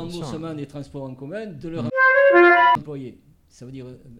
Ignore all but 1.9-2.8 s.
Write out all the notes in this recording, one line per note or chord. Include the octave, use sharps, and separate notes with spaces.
C5
C#5
F4
B5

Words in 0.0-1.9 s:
remboursement des transports en commun de leurs Mm.